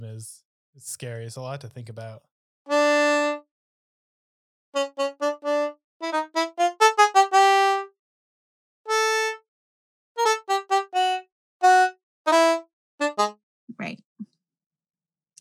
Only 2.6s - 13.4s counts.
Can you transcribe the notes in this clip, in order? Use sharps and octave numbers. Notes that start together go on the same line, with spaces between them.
D4
C#4
C#4
D4
D4
E4
D#4
E4
F4
A4
G#4
G4
G4
A4
A#4
A4
G4
G4
F#4
F#4
D#4
E4
D4
G#3